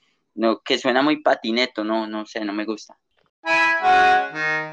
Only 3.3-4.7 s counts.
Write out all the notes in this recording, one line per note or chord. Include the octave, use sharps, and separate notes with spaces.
E4 G#5 B5
G#3 C#4 F#4
D#3